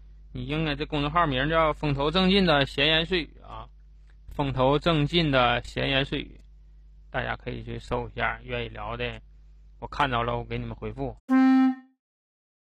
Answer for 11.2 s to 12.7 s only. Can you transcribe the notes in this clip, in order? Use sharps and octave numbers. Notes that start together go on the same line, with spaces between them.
C4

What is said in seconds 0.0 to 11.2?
你应该这公众号名叫“风头正劲的闲言碎语”啊，“风头正劲的闲言碎语”，大家可以去搜一下。愿意聊的，我看到了，我给你们回复。